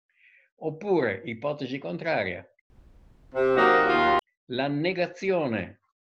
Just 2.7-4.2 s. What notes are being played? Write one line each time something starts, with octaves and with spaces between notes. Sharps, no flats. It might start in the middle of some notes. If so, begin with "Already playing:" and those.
C3
F#3 A#3 D#4 F#4 G4
D#2 F4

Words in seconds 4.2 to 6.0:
la negazione